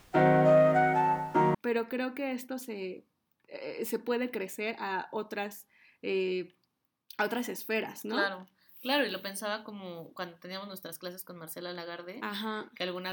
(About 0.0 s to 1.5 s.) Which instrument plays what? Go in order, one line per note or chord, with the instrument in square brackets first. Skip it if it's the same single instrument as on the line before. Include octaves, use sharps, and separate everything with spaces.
[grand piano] D#3 F#3 C4 D#4 [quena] F#5
[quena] D#5
F#5
A5
[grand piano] D#3 F#3 A#3 D#4 [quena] A#5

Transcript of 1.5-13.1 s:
Pero creo que esto se, eh, se puede crecer a otras, eh, a otras esferas, ¿no? Claro, claro, y lo pensaba como cuando teníamos nuestras clases con Marcela Lagarde, Ajá, que alguna